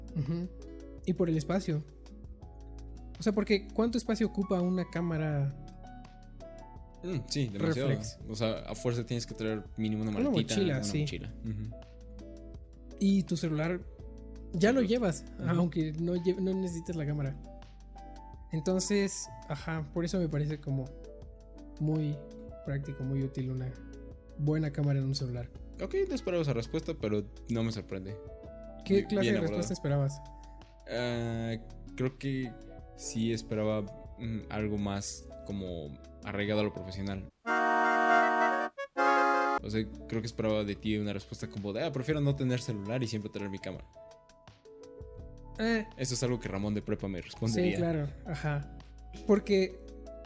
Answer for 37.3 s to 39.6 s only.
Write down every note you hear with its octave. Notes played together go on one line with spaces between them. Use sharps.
A#3 D#4 F#4 F5
F5
F5
E5
E5
C#5
D5
C#5
C#4 F4 G#4 C5
C#5
C5
C5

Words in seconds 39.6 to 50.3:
O sea, creo que esperaba de ti una respuesta como de, ah, prefiero no tener celular y siempre tener mi cámara. Eh, Eso es algo que Ramón de prepa me respondería. sí, claro, ajá. Porque,